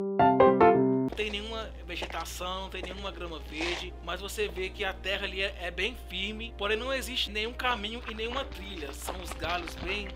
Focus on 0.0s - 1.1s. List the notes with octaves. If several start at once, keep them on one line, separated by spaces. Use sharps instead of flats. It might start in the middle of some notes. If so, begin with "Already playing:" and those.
Already playing: G3
C3 F5 A5
G4 C5
G3
F4 A4
C3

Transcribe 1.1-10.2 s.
tem nenhuma vegetação, não tem nenhuma grama verde, mas você vê que a terra ali é, é, bem firme, porém não existe nenhum caminho e nenhuma trilha. São os galhos bem